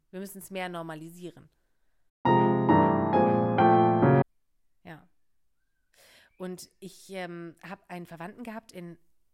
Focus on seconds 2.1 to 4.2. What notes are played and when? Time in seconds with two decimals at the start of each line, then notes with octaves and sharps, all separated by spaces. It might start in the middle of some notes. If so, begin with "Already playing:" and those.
2.25 C3 F3 G#3 A#5
2.69 G2 E3 A3 D4 A#5
3.13 A#2 F3 G#3 C4 G#5
3.57 A#2 F3 A3 G5
4.02 C#3 F#3 A#3